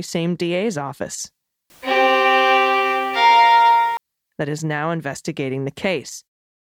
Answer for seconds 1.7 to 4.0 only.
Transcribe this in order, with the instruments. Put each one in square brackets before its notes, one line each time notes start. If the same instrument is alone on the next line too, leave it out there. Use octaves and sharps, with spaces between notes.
[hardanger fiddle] C4 G4
A#4 F5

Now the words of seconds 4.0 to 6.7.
that is now investigating the case.